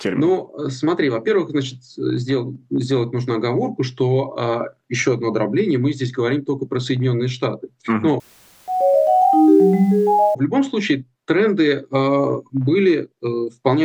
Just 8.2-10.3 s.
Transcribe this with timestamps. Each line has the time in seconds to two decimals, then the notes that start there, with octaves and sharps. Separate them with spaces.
8.68 F#5
8.81 C#5
8.94 D#5
9.07 F#5
9.22 G5
9.33 D#4
9.48 G4
9.60 F#3
9.73 G3
9.91 G#4
10.07 G#5
10.19 D#5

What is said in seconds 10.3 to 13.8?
в любом случае тренды а, были а, вполне